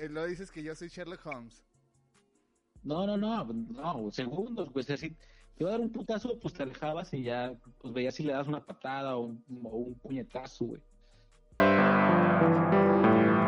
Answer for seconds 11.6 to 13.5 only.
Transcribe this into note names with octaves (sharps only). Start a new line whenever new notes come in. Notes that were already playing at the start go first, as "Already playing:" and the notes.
Already playing: G2 C5 E5
G1
F3
E3
G3
A2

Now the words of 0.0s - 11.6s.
Eh, lo dices que yo soy Sherlock Holmes. No, no, no, no, segundos, güey. así, te iba a dar un putazo, pues te alejabas y ya, pues veías si le das una patada o un, o un puñetazo, güey.